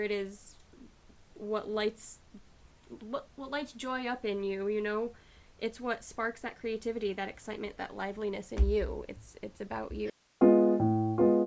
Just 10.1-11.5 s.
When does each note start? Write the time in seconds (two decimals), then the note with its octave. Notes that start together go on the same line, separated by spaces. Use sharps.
10.41 G#3 B3 F4
10.79 A2
11.18 G#3 B3 F4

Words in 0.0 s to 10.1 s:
it is what lights what, what lights joy up in you you know? It's what sparks that creativity that excitement that liveliness in you. It's it's about you.